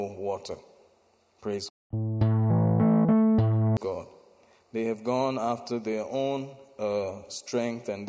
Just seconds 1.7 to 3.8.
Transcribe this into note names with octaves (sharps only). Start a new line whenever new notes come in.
A2
A2
E3
A3
A3
A2